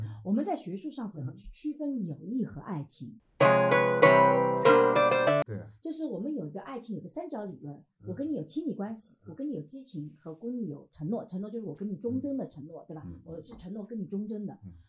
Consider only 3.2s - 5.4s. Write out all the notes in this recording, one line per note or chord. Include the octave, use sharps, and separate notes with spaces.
C3 F3 G#3 C#5 D#5
B4 C#5
C3 E3 G3 C4 B4 C#5
B2 G3 A#3 D4 A#4 C5
C5 D5
C5 D5
D3 D5 E5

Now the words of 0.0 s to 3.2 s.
我们在学术上怎么去区分友谊和爱情？